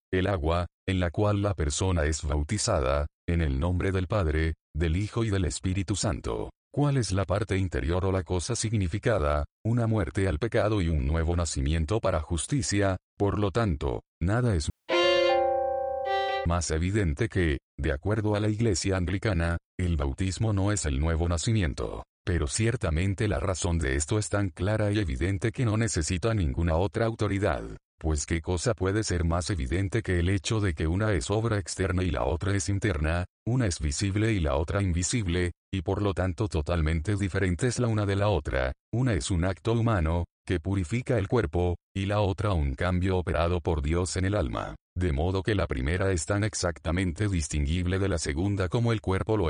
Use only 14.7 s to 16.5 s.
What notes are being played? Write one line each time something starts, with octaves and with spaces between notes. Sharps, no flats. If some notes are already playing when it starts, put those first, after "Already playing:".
F4 C5
C#5
C5
G5
G4